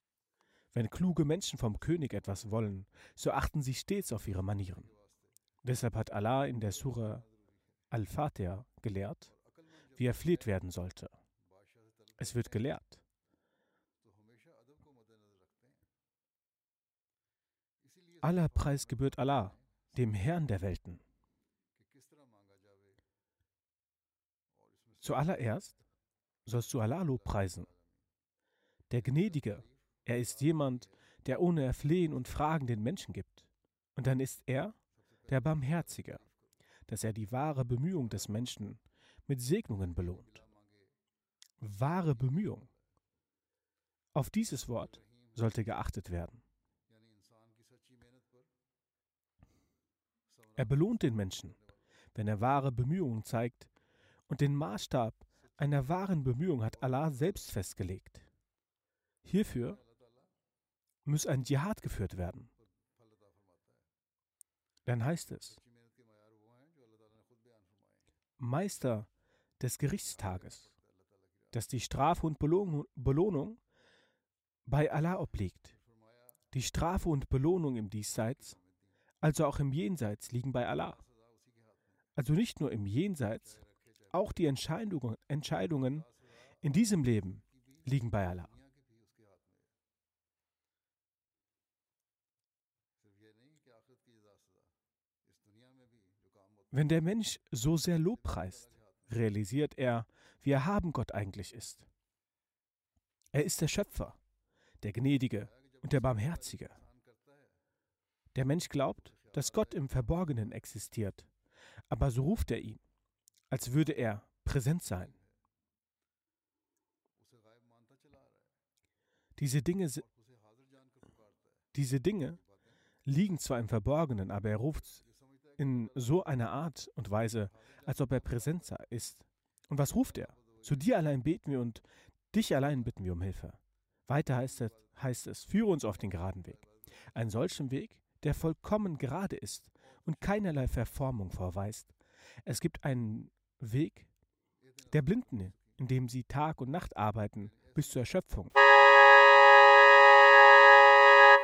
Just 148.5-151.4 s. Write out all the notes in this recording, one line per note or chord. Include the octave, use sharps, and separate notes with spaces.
G#4 C#5 G#5 A#5 B5